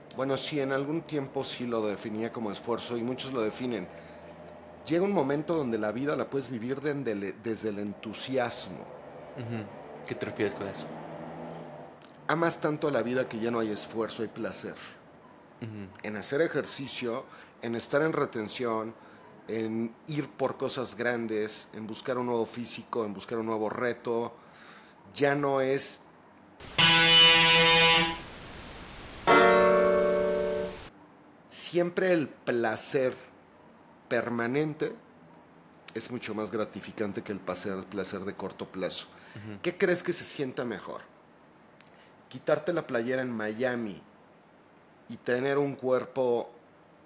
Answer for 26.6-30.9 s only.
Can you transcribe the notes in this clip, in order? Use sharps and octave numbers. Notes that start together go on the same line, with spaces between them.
E3 B4
F#3 A3 A#3 D4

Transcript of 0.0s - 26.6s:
bueno, sí, en algún tiempo sí lo definía como esfuerzo y muchos lo definen. Llega un momento donde la vida la puedes vivir desde el entusiasmo. ¿Qué te refieres con eso? Amas tanto la vida que ya no hay esfuerzo, hay placer. Uh -huh. En hacer ejercicio, en estar en retención, en ir por cosas grandes, en buscar un nuevo físico, en buscar un nuevo reto, ya no es